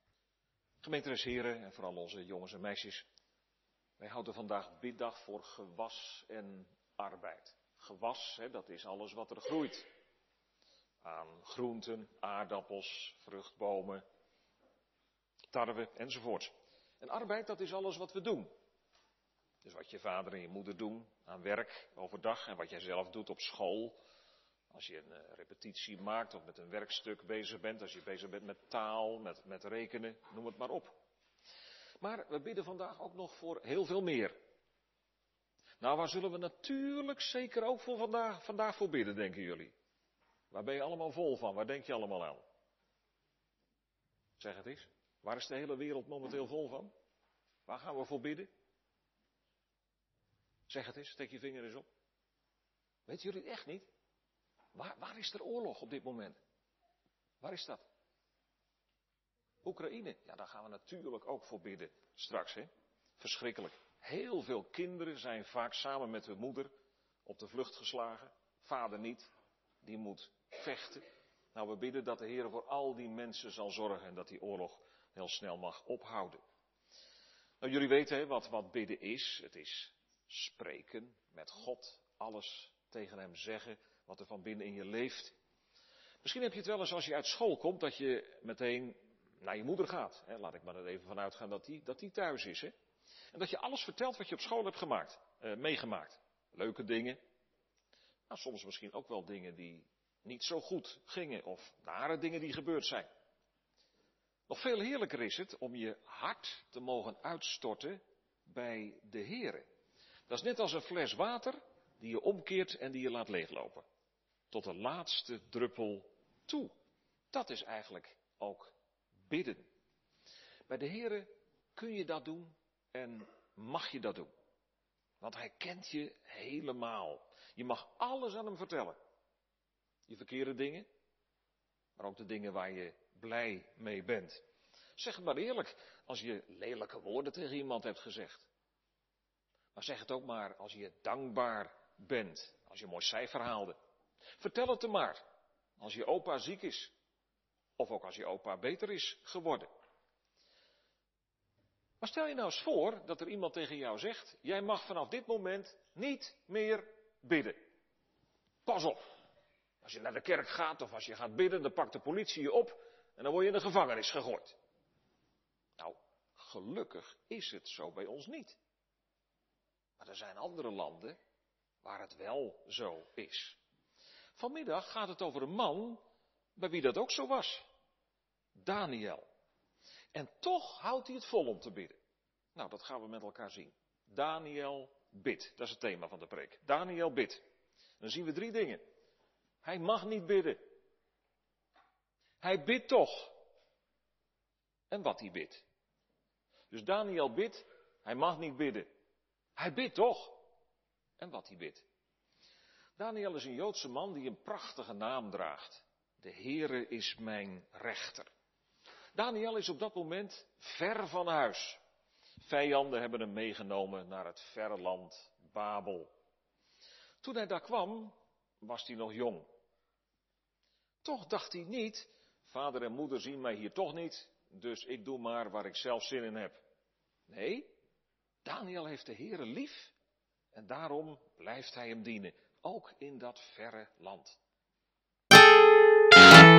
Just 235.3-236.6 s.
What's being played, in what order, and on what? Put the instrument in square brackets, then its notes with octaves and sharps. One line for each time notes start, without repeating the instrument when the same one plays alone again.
[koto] G#4 A4 G5
[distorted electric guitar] F#2 F5
[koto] E3 A4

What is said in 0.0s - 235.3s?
Gemeenteres heren en vooral onze jongens en meisjes, wij houden vandaag biddag voor gewas en arbeid. Gewas, hè, dat is alles wat er groeit. Aan groenten, aardappels, vruchtbomen, tarwe enzovoort. En arbeid, dat is alles wat we doen. Dus wat je vader en je moeder doen aan werk overdag en wat jij zelf doet op school als je een eh, repetitie maakt of met een werkstuk bezig bent, als je bezig bent met taal, met, met rekenen, noem het maar op. Maar we bidden vandaag ook nog voor heel veel meer. Nou, waar zullen we natuurlijk zeker ook voor vandaag, vandaag voor bidden, denken jullie? Waar ben je allemaal vol van? Waar denk je allemaal aan? Zeg het eens. Waar is de hele wereld momenteel vol van? Waar gaan we voor bidden? Zeg het eens, steek je vinger eens op. Weet jullie het echt niet? Waar, waar is er oorlog op dit moment? Waar is dat? Oekraïne. Ja, daar gaan we natuurlijk ook voor bidden straks. Hè? Verschrikkelijk. Heel veel kinderen zijn vaak samen met hun moeder op de vlucht geslagen. Vader niet. Die moet vechten. Nou, we bidden dat de Heer voor al die mensen zal zorgen en dat die oorlog heel snel mag ophouden. Nou, jullie weten hè, wat, wat bidden is. Het is spreken met God, alles tegen Hem zeggen wat er van binnen in je leeft. Misschien heb je het wel eens als je uit school komt, dat je meteen naar je moeder gaat. Hè? Laat ik maar er even vanuit gaan dat die, dat die thuis is. Hè? En dat je alles vertelt wat je op school hebt gemaakt, eh, meegemaakt. Leuke dingen. Nou, soms misschien ook wel dingen die niet zo goed gingen of nare dingen die gebeurd zijn. Nog veel heerlijker is het om je hart te mogen uitstorten bij de Here. Dat is net als een fles water die je omkeert en die je laat leeglopen tot de laatste druppel toe. Dat is eigenlijk ook bidden. Bij de Heere kun je dat doen en mag je dat doen. Want Hij kent je helemaal. Je mag alles aan Hem vertellen. Je verkeerde dingen, maar ook de dingen waar je blij mee bent. Zeg het maar eerlijk, als je lelijke woorden tegen iemand hebt gezegd. Maar zeg het ook maar als je dankbaar bent, als je mooi cijfer haalde. Vertel het hem maar. Als je opa ziek is. Of ook als je opa beter is geworden. Maar stel je nou eens voor dat er iemand tegen jou zegt: Jij mag vanaf dit moment niet meer bidden. Pas op. Als je naar de kerk gaat of als je gaat bidden, dan pakt de politie je op en dan word je in de gevangenis gegooid. Nou, gelukkig is het zo bij ons niet. Maar er zijn andere landen waar het wel zo is. Vanmiddag gaat het over een man bij wie dat ook zo was. Daniel. En toch houdt hij het vol om te bidden. Nou, dat gaan we met elkaar zien. Daniel bidt. Dat is het thema van de preek. Daniel bidt. Dan zien we drie dingen. Hij mag niet bidden. Hij bidt toch. En wat hij bidt. Dus Daniel bidt. Hij mag niet bidden. Hij bidt toch. En wat hij bidt. Daniel is een Joodse man die een prachtige naam draagt. De Heere is mijn rechter. Daniel is op dat moment ver van huis. Vijanden hebben hem meegenomen naar het verre land Babel. Toen hij daar kwam, was hij nog jong. Toch dacht hij niet, vader en moeder zien mij hier toch niet, dus ik doe maar waar ik zelf zin in heb. Nee, Daniel heeft de Heere lief en daarom blijft hij hem dienen, ook in dat verre land.